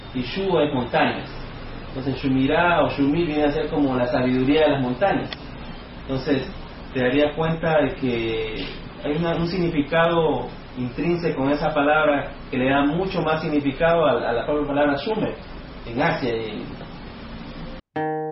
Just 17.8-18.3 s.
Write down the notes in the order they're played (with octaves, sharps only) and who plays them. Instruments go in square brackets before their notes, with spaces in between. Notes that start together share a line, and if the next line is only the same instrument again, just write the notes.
[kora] D#3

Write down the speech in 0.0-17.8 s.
y Shu es montañas. Entonces Shumirá o Shumir viene a ser como la sabiduría de las montañas. Entonces te darías cuenta de que hay un significado intrínseco en esa palabra que le da mucho más significado a, la propia palabra Shumer en Asia y